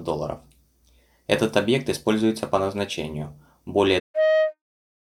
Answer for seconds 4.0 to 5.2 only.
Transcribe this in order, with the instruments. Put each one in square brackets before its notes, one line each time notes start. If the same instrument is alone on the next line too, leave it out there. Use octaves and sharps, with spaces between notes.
[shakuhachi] D#5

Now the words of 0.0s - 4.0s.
долларов. Этот объект используется по назначению. Более